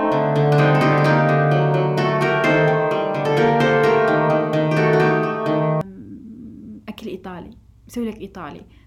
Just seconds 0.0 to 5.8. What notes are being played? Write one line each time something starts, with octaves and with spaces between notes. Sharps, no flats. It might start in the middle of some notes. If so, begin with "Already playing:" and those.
Already playing: A3 C4 D#4
D3
D3
D4
G3 C4 D#4
A4
D3 D#4 G4
A4
A#3 D#4 G4
D3
F#3
F#3
A3 F#4 A4
A3 G4 A#4
D#3 A4 C5
D#3
G3
D3
A4
A#3 G4 A#4
A#3 A4 C5
A3 G4 A#4
D#3
D#3
D#3
G4
A3 F#4 A4
F#4
A3 D#4 G4
A3
D#3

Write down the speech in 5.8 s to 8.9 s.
أكل إيطالي. يسوي لك إيطالي.